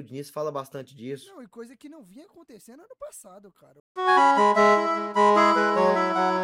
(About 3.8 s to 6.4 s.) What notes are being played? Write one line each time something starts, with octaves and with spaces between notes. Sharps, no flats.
F#4
G#5
C#4 B5
G#3 B5
G#3 E5
E4
G#3
G#3 B5
E4 G#4
G#3 B4
F#3 C#5
E4 E5
F#3 F#5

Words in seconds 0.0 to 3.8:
O Diniz fala bastante disso. Não, e coisa que não vinha acontecendo ano passado, cara.